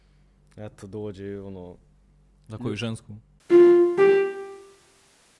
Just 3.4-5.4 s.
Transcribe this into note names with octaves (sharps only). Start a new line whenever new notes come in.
F4
G4